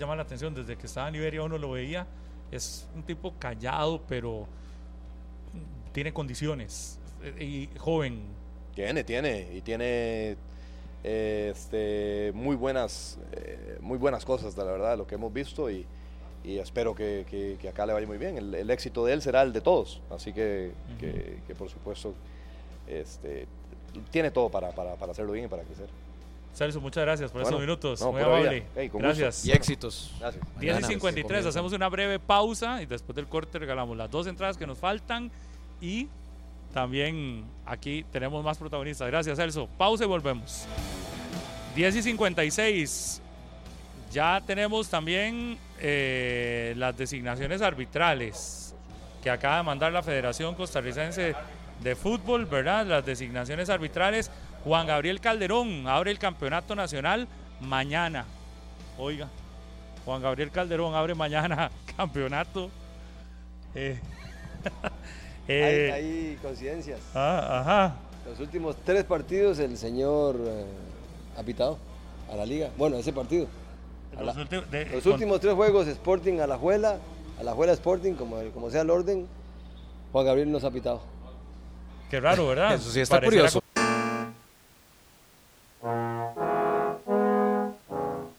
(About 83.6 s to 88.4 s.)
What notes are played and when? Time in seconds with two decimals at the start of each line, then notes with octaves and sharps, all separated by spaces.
83.76 A#2 A3 C#4 D4 F4 D6
85.83 A#2
86.36 G#1 E2 E3 F#3 F4 G#4
87.07 G#3 B3
87.89 E2 G2 C#3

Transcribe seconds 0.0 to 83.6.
Llama la atención. Desde que estaba en Liberia uno lo veía. Es un tipo callado, pero tiene condiciones. Y joven. Tiene, tiene, y tiene este, muy, buenas, eh, muy buenas cosas, de la verdad, lo que hemos visto y, y espero que, que- que acá le vaya muy bien. El, el éxito de él será el de todos, así que, que, que, por supuesto este, tiene todo para, para, para hacerlo bien y para crecer. Celso, muchas gracias por Bueno, esos minutos. no, Muy amable. Hey, gracias. gusto. Y éxitos. Gracias. 10 y Mañana, 53, comienza. hacemos una breve pausa y después del corte regalamos las dos entradas que nos faltan y también aquí tenemos más protagonistas. Gracias, Celso. Pausa y volvemos. 10 y 56. Ya tenemos también eh, las designaciones arbitrales que acaba de mandar la Federación Costarricense de Fútbol, ¿verdad? Las designaciones arbitrales. Juan Gabriel Calderón abre el campeonato nacional mañana. Oiga, Juan Gabriel Calderón abre mañana campeonato. Eh, Hay, eh, hay coincidencias. ah, ajá. Los últimos tres partidos el señor eh, ha pitado a la liga. Bueno, ese partido. Los la- ulti- de- los con- últimos tres juegos Sporting a la Juela, a la Juela Sporting, como, como sea el orden, Juan Gabriel nos ha pitado. Qué raro, ¿verdad? Eso sí está Pareciera curioso.